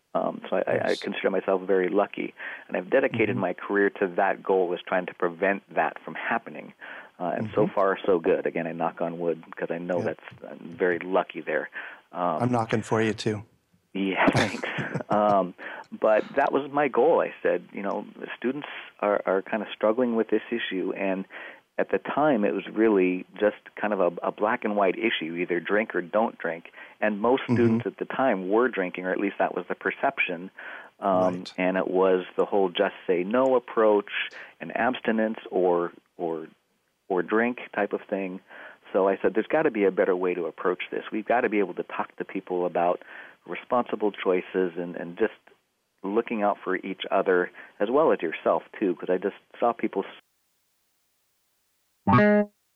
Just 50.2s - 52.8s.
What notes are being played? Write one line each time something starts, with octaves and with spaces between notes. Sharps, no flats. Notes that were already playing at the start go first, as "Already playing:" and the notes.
G2
B2
G#3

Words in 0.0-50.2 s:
Um, so I, yes. I, consider myself very lucky, and I've dedicated mm-hmm. my career to that goal, is trying to prevent that from happening. Uh, and mm-hmm. so far, so good. Again, I knock on wood because I know yeah. that's I'm very lucky there. Um, I'm knocking for you too. Yeah, thanks. um, but that was my goal. I said, you know, students are, are kind of struggling with this issue, and at the time it was really just kind of a, a black and white issue either drink or don't drink and most mm-hmm. students at the time were drinking or at least that was the perception um, right. and it was the whole just say no approach and abstinence or or or drink type of thing so i said there's got to be a better way to approach this we've got to be able to talk to people about responsible choices and and just looking out for each other as well as yourself too because i just saw people